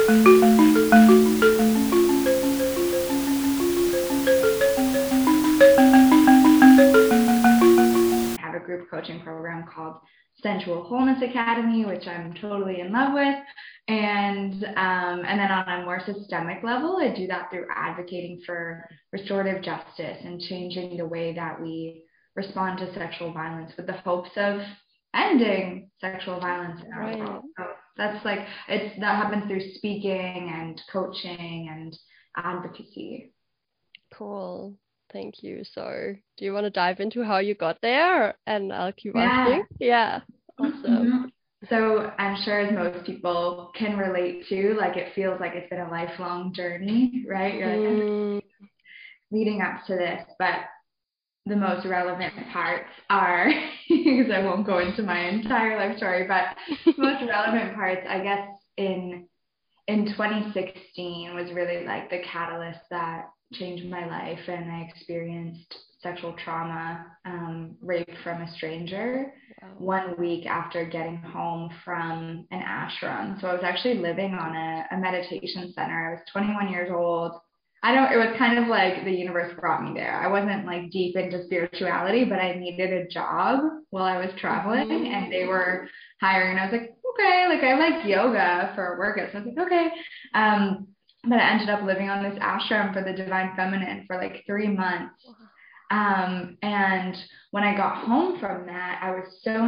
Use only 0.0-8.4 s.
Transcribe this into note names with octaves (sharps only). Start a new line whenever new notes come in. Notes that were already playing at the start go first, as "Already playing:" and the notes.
Already playing: A4
A3
F#4
A3
D#4
A4
A3
F#4
D#4
A4
A3
C#4
F4
C#4
C5
C#4
C5
F4
C5
C#4
C#4
C#4
F4
F4
C5
C#4
C5
A4
C#5
C4
C#5
C4
D#4
D#4
C#5
C4
C4
D#4
C4
D#4
C4
C#5
A4
A#3
A#3
A#3
F4
A#3
F4
A#3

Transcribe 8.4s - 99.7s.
have a group coaching program called Sensual Wholeness Academy, which I'm totally in love with. And um, and then on a more systemic level, I do that through advocating for restorative justice and changing the way that we respond to sexual violence with the hopes of ending sexual violence in our Right. world. So that's like it's that happens through speaking and coaching and advocacy. Cool. Thank you. So, do you want to dive into how you got there? And I'll keep Yeah. asking. Yeah. Awesome. Mhm. So I'm sure as most people can relate to, like it feels like it's been a lifelong journey, right? You're like, Mm, leading up to this, but the most relevant parts are because I won't go into my entire life story, but the most relevant parts, I guess, in in 2016 was really like the catalyst that changed my life, and I experienced sexual trauma, um, rape from a stranger wow. one week after getting home from an ashram. So I was actually living on a, a meditation center. I was 21 years old. I don't, it was kind of like the universe brought me there. I wasn't like deep into spirituality, but I needed a job while I was traveling and they were hiring. I was like, okay, like I like yoga for a workout. So I was like, okay. Um, but I ended up living on this ashram for the divine feminine for like three months. Um, and when I got home from that, I was so